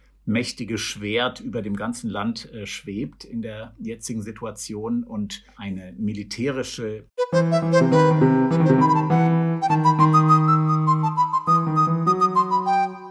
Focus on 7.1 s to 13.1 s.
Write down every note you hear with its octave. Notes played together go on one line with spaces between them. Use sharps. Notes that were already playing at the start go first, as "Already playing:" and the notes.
B4
E3 C5
E5
E3
C5
C3
D#3 B4
D#3
C3
E3 B4
D#3
C5
C3
D#3 B5
B5
A5
E3 F#5
G5
D#3 A5
B5
D#3 C6
D#6
D#6
E6
D#6
C6
A5
B5
C6
E3 D#6
D#3
D#6
E3
F#3 D#6
D#6
C6
B5
G5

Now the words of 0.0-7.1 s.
mächtige Schwert über dem ganzen Land äh, schwebt in der jetzigen Situation und eine militärische